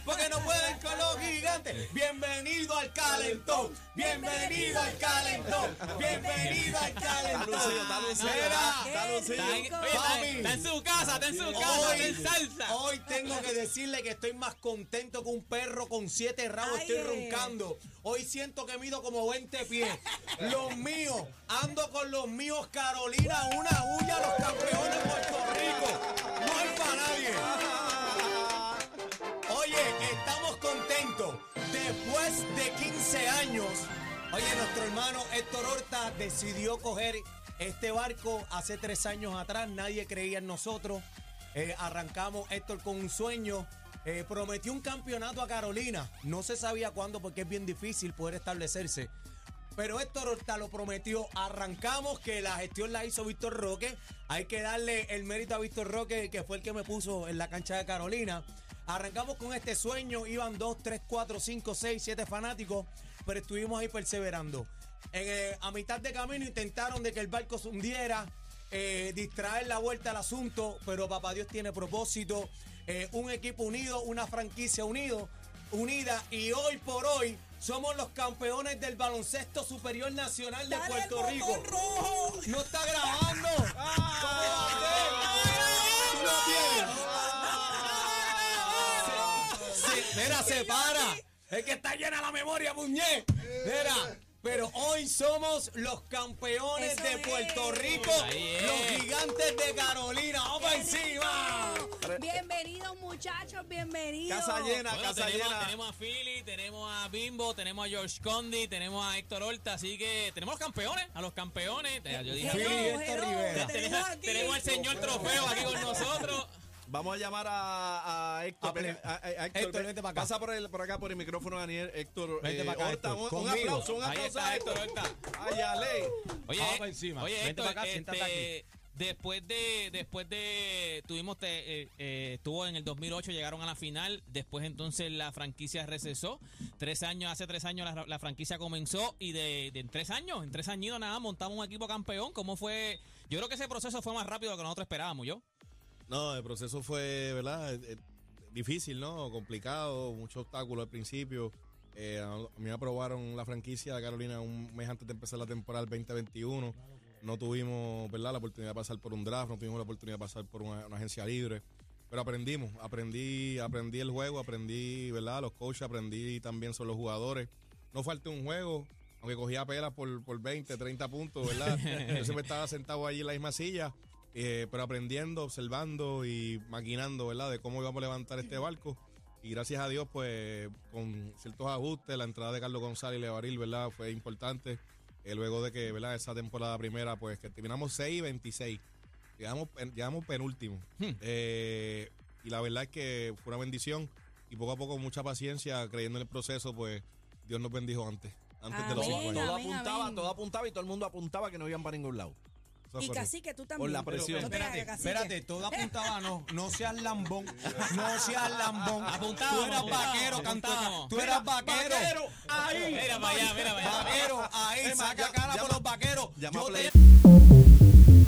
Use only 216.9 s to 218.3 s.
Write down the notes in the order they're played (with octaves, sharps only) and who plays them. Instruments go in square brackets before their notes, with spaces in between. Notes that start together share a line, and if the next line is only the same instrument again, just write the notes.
[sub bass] B1
F3
A#1
C3
A1
G2
B1
F2